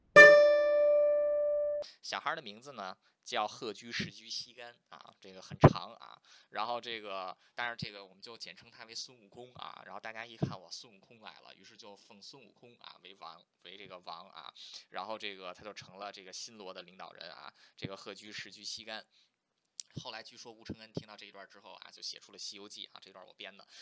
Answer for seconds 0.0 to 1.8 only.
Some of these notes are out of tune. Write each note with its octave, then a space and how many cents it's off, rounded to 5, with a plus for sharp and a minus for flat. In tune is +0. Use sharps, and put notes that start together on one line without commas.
D5 +5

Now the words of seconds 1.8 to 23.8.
小孩儿的名字呢叫鹤居石居西干。啊，这个很长啊，然后这个，但是这个我们就简称他为孙悟空啊。然后大家一看，我，孙悟空来了，于是就奉孙悟空啊为王，为这个王啊。然后这个他就成了这个新罗的领导人啊，这个贺居石居西干。后来据说吴承恩听到这一段之后啊，就写出了《西游记》啊，这段我编的。